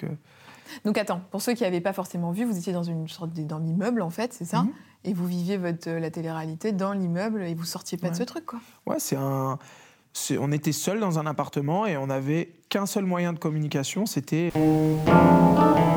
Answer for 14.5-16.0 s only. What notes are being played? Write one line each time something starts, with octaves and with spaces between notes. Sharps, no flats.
D#3
F2 E3 F3 G#3 D4 F5
D4 D#4 A4
D3 E3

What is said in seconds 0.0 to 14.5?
euh, Donc attends, pour ceux qui n'avaient pas forcément vu, vous étiez dans une sorte de- dans l'immeuble en fait, c'est ça? Mhm. Et vous viviez votre euh, la télé-réalité dans l'immeuble et vous sortiez pas de ce truc quoi? Ouais, c'est un. On était seuls dans un appartement et on n'avait qu'un seul moyen de communication, c'était